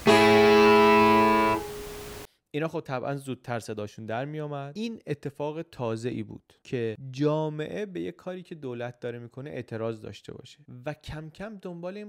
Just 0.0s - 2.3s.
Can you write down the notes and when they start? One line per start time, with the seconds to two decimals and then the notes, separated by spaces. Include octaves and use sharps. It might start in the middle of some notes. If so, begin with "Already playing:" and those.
0.07 A3 E4 G#4